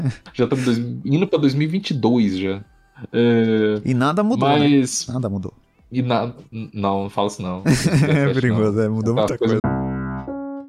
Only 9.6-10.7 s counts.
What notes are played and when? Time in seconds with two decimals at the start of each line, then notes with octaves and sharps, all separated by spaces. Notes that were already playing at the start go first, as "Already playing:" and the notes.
9.64 C2
10.27 C#4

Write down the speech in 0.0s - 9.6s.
já estamos dois- indo pra 2022 já. É, E nada mudou, né? mas. Nada mudou. E na... Não, não fala isso não. É perigoso, é, mudou muita coisa coisa.